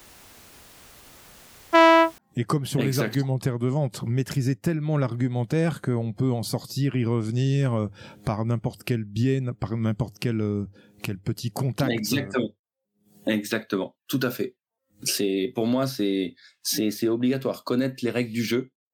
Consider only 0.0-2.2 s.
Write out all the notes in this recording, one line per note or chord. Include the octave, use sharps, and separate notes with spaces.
E4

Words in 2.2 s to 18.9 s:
Et comme sur les argumentaires de vente, maîtriser tellement l'argumentaire qu'on peut en sortir, y revenir euh, par n'importe quel biais, par n'importe quel euh, quel petit contact. Exactement. Exactement. Tout à fait. C'est pour moi c'est c'est c'est obligatoire connaître les règles du jeu